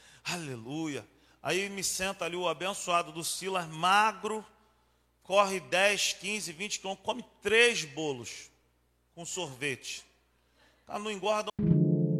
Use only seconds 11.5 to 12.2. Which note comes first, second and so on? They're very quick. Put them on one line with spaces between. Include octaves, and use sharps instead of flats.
G#3 E3 F3 D3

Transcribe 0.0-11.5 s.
aleluia. Aí me senta ali o abençoado do Silas, magro, corre 10, 15, 20 quilômetros, come três bolos com sorvete. Tá, não engorda